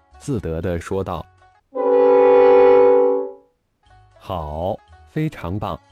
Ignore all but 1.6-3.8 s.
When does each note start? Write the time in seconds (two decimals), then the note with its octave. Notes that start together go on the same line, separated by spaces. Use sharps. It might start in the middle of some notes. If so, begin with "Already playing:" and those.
1.75 C4 C#4 G4 A4 B4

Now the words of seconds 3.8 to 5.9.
：“好，非常棒，